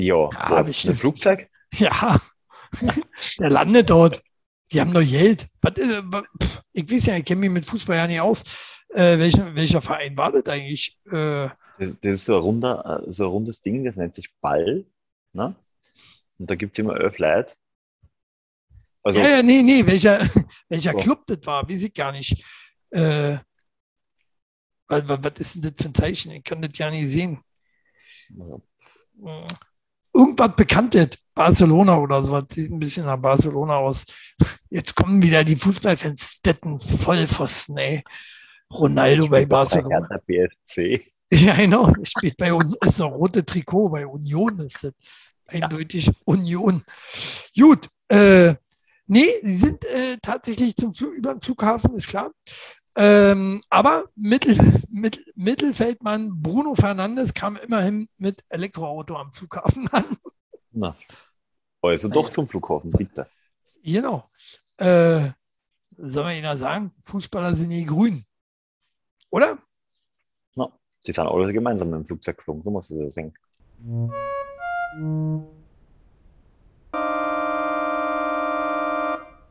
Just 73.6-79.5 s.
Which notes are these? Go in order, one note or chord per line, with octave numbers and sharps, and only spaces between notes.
A#2
C#5
F5
D#3
D4 D#4 C5 D#5 F5 D6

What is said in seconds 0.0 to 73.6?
Ja, Ja, was, bestimmt. ein Flugzeug? Ja, der landet dort. Die haben doch Geld. Ich weiß ja, ich kenne mich mit Fußball ja nicht aus. Äh, welcher, welcher Verein war das eigentlich? Äh, Das ist so ein, runder, äh, so ein rundes Ding, das nennt sich Ball. Ne? Und da gibt es immer elf Leute. Also, ja, ja, nee, nee, welcher, welcher So. Club das war, weiß ich gar nicht. Äh, was, was ist denn das für ein Zeichen? Ich kann das ja nicht sehen. Hm. Irgendwas Bekanntes, Barcelona oder sowas, sieht ein bisschen nach Barcelona aus. Jetzt kommen wieder die Fußballfans, Stetten Vollpfosten, ey. Ronaldo bei Barcelona. Hertha BSC. Ja, genau. Er spielt bei uns, ist ein rote Trikot, bei Union ist das. Eindeutig Union. Gut. Äh, nee, sie sind äh, tatsächlich zum Flug, über den Flughafen, ist klar. Ähm, aber Mittel, Mittel, Mittelfeldmann Bruno Fernandes kam immerhin mit Elektroauto am Flughafen an. Na. Also doch zum Flughafen, bitte. Genau. Äh, soll man Ihnen sagen, Fußballer sind nie grün. Oder? Die sind alle gemeinsam dem Flugzeug geflogen, du musst das sehen.